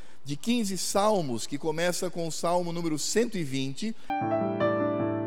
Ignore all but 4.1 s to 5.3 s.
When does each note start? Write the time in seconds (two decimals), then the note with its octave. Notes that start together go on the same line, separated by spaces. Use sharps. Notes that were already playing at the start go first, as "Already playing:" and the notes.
Already playing: D4 G5
4.21 A2
4.31 E5
4.41 G3
4.60 A2 D5
4.80 D4
4.99 A2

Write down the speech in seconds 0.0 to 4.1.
de 15 salmos, que começa com o salmo número 120